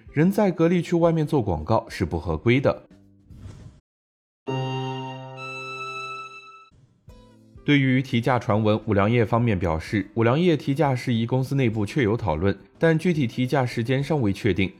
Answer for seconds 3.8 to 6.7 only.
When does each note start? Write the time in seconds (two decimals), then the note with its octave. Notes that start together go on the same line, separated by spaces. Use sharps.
4.48 C3 C4 A#5
5.38 E6